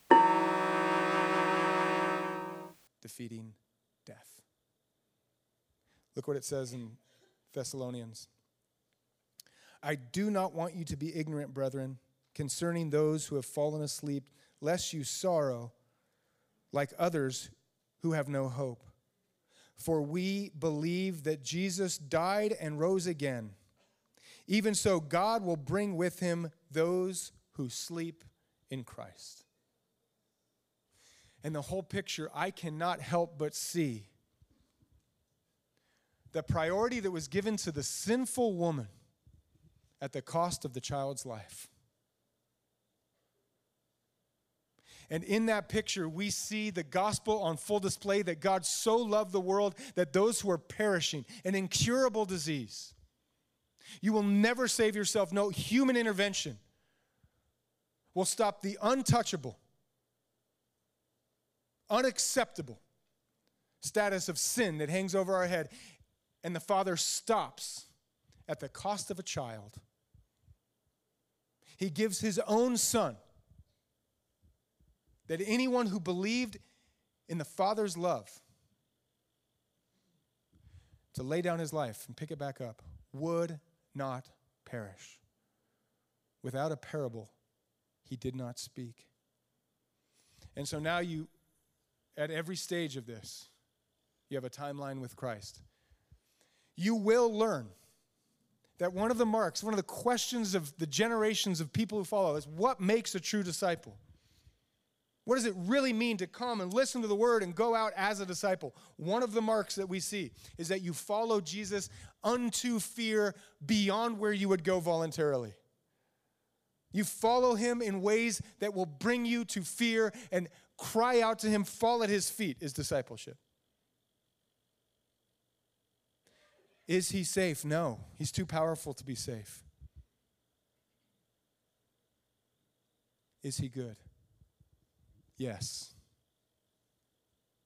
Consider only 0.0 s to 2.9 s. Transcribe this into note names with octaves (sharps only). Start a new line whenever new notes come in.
E3 F#3 D#4 E4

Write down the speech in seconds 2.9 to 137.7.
defeating death. Look what it says in Thessalonians. I do not want you to be ignorant, brethren, concerning those who have fallen asleep, lest you sorrow like others who have no hope. For we believe that Jesus died and rose again. Even so, God will bring with him those who sleep in Christ. And the whole picture, I cannot help but see the priority that was given to the sinful woman at the cost of the child's life. And in that picture, we see the gospel on full display that God so loved the world that those who are perishing, an incurable disease, you will never save yourself. No human intervention will stop the untouchable, unacceptable status of sin that hangs over our head. And the Father stops at the cost of a child. He gives His own Son that anyone who believed in the Father's love to lay down his life and pick it back up would not perish. Without a parable, he did not speak. And so now you, at every stage of this, you have a timeline with Christ. You will learn that one of the marks, one of the questions of the generations of people who follow is what makes a true disciple? What does it really mean to come and listen to the word and go out as a disciple? One of the marks that we see is that you follow Jesus unto fear beyond where you would go voluntarily. You follow him in ways that will bring you to fear and cry out to him, fall at his feet, is discipleship. Is he safe? No, he's too powerful to be safe. Is he good? Yes.